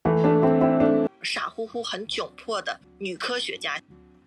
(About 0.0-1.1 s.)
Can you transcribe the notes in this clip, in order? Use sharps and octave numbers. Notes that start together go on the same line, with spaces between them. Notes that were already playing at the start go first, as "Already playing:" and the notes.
E3 A3
A3 D4
C4 E4
C4 E4
A3 D4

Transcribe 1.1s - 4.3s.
傻乎乎、很窘迫的女科学家，